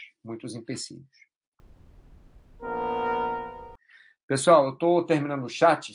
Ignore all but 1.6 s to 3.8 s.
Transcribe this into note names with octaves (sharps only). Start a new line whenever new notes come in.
A#1 B3 A#4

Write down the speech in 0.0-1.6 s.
muitos empecilhos.